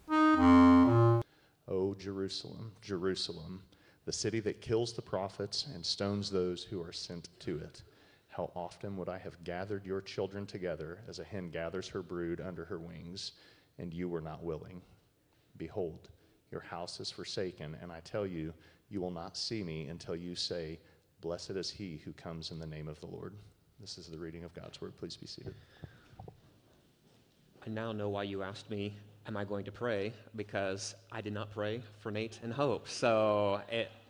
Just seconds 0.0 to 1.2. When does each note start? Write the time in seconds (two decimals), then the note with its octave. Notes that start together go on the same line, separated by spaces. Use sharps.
0.10 D#4
0.36 F2
0.85 A#2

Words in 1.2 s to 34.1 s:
O Jerusalem, Jerusalem, the city that kills the prophets and stones those who are sent to it. How often would I have gathered your children together as a hen gathers her brood under her wings, and you were not willing? Behold, your house is forsaken, and I tell you, you will not see me until you say, Blessed is he who comes in the name of the Lord. This is the reading of God's word. Please be seated. I now know why you asked me, Am I going to pray? Because I did not pray for Nate and Hope. So it,